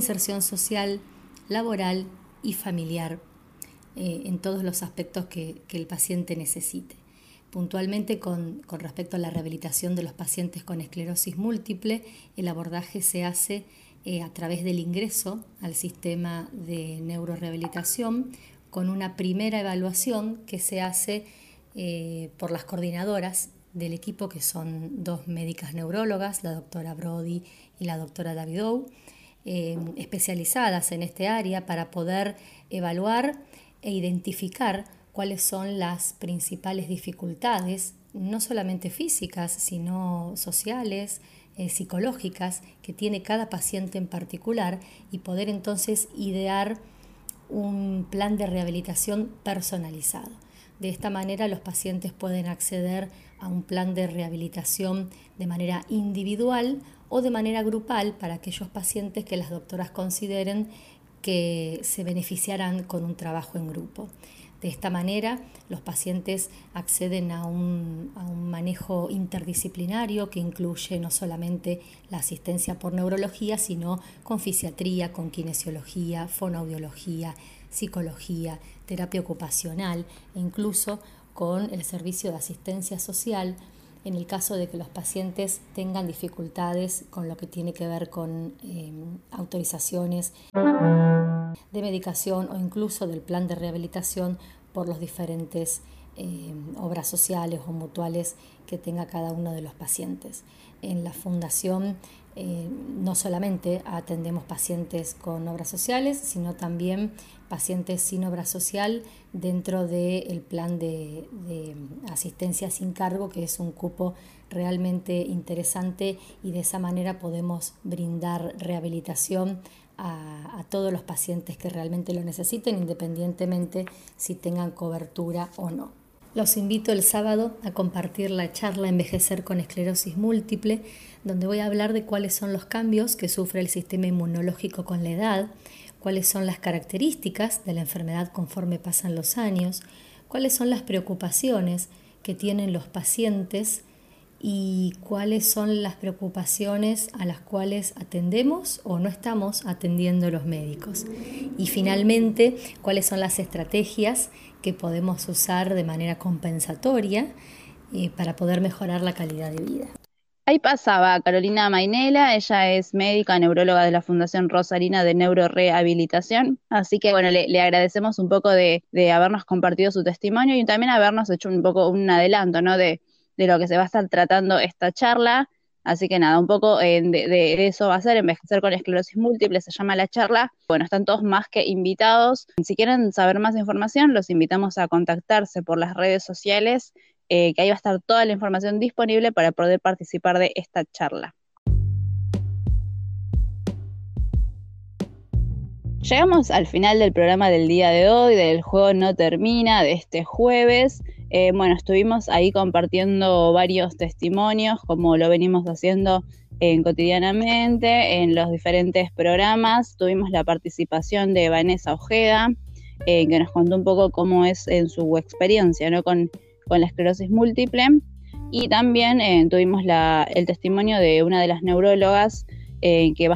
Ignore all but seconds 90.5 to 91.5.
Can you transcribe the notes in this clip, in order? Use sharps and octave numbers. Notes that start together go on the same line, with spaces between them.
G3
D4
C4
E3